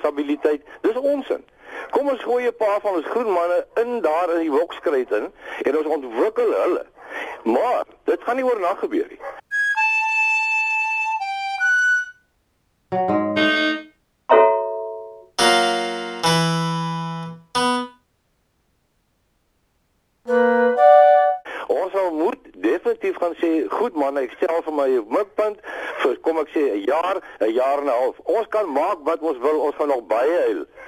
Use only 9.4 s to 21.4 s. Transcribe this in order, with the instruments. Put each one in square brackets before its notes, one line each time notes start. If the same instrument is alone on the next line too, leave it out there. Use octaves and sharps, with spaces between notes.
[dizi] G#6
A5
G5
F#6
[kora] F#3
G#2 G#3
[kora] A3 [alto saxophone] D#4
[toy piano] F#4 A4 C#5 E5 A#5 C6
[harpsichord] F#3 A#3 F4
E3 E4
B3
[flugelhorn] A#3 [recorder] B4
[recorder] D5 [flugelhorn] F#5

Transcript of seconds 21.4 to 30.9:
Ons sal moet definitief gaan sê, goed man, ek stel vir my mikpunt vir kom ek sê 'n jaar, 'n jaar en 'n half. Ons kan maak wat ons wil, ons gaan nog baie huil